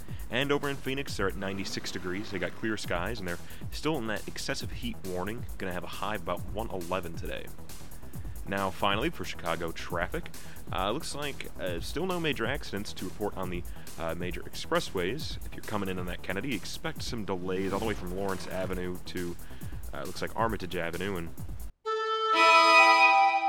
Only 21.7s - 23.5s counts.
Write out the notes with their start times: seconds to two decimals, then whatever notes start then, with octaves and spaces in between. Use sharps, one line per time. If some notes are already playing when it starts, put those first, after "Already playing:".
21.84 A4
22.33 E4 D#6
22.78 G5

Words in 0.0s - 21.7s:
And over in Phoenix, they're at 96 degrees. They got clear skies, and they're still in that excessive heat warning. Going to have a high of about 111 today. Now, finally, for Chicago traffic, uh, looks like uh, still no major accidents to report on the uh, major expressways. If you're coming in on that Kennedy, expect some delays all the way from Lawrence Avenue to uh, looks like Armitage Avenue, and